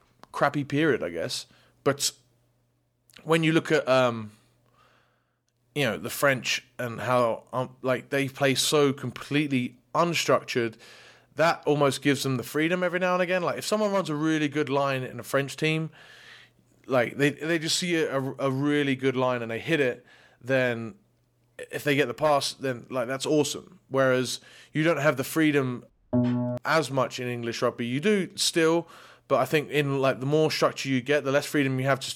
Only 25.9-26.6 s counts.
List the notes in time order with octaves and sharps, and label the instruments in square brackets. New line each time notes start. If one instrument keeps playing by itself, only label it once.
[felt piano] B2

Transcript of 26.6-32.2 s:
as much in English rugby. You do still, but I think in like the more structure you get, the less freedom you have just